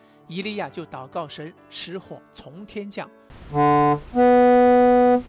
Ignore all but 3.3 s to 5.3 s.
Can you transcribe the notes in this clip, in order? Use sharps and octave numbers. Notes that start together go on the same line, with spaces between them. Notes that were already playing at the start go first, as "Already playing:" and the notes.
D3
B3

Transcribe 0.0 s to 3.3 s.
以利亚就祷告神使火从天降，